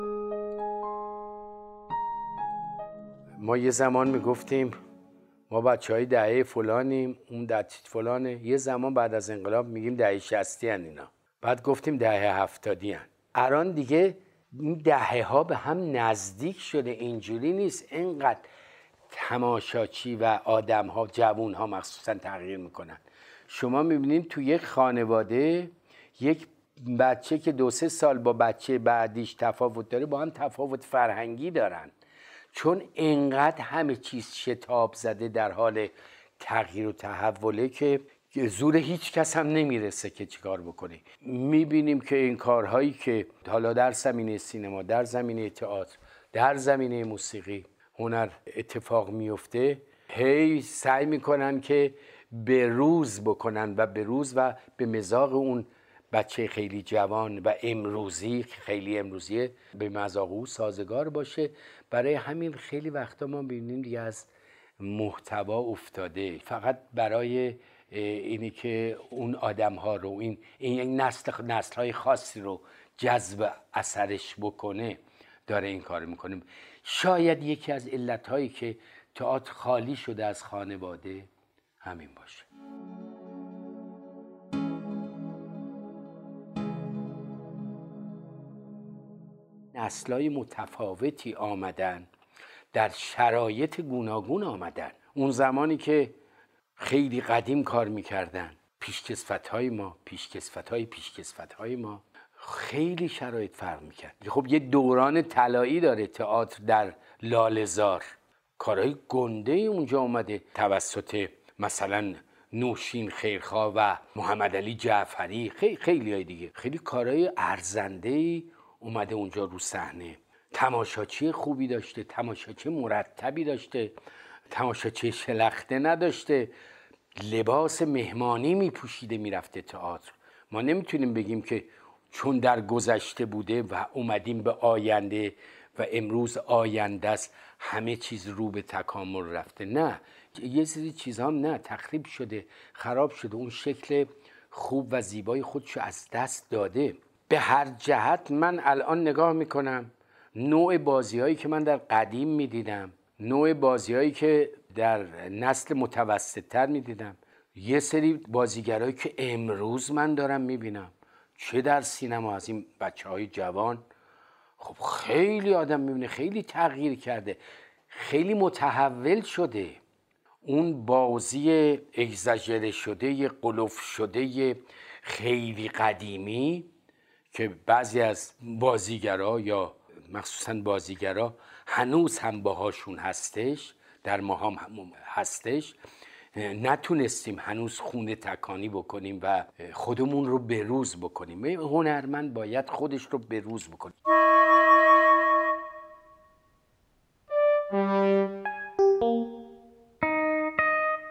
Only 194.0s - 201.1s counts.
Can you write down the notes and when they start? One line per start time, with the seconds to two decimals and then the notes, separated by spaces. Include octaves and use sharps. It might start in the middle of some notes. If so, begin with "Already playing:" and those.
194.06 E4 D#5 C#6
197.30 D5
197.72 G3
198.45 G#5
198.79 G4
199.01 A#3
200.03 D#4
200.59 D#5